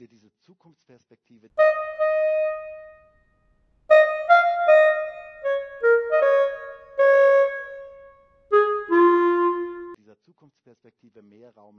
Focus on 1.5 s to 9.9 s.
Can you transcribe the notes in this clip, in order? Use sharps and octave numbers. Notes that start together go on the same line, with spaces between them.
D#5
D#5
D#5
F5
D#5
C#5
A#4
D#5
C#5
C#5
G#4
F4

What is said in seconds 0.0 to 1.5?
wir diese Zukunftsperspektive,